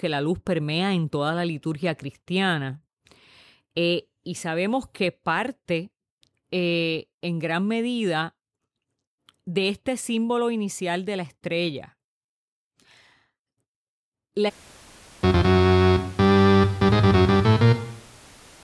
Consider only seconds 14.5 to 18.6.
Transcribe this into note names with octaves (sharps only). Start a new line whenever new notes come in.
F#2
F2
F#2
G2
G2
G#2
G2
F#2
G2
A2
A#2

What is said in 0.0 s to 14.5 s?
que la luz permea en toda la liturgia cristiana. Eh, y sabemos que parte eh, en gran medida de este símbolo inicial de la estrella. La